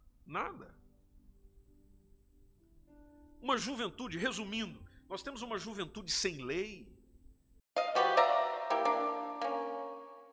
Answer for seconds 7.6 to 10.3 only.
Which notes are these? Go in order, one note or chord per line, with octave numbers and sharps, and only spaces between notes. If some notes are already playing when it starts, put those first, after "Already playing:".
D#5 F5
F3 F#4 G4 B4
D5 E5 F5 A#5
A#3 E4 G4
A#3 D4
A#3 C#4